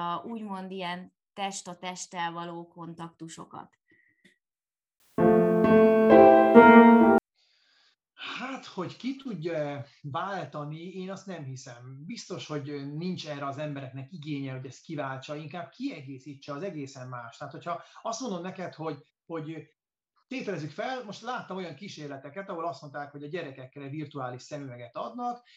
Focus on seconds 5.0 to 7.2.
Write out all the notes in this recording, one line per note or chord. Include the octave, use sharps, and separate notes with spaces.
F3 A3
A3
E4 G4 C5
A3 A#3
E4 G4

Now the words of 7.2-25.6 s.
Hát, hogy ki tudja váltani, én azt nem hiszem. Biztos, hogy nincs erre az embereknek igénye, hogy ezt kiváltsa, inkább kiegészítse az egészen más. Tehát, hogyha azt mondom neked, hogy, hogy Tételezzük fel, most láttam olyan kísérleteket, ahol azt mondták, hogy a gyerekekre virtuális szemüveget adnak,